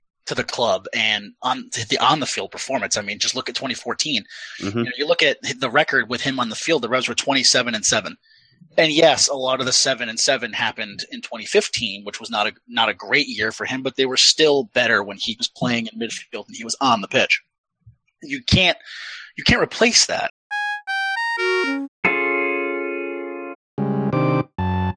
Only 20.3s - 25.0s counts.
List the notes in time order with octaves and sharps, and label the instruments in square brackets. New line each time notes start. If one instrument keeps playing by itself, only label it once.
[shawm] G#5
G5
A#5
[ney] F#4 [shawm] A#4
[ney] C#4
[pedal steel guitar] C#4 F4 G#4 A4
[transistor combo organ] C#3 G3 G#3
C3 D#3 D4 G4 C5 D6
F#2 A5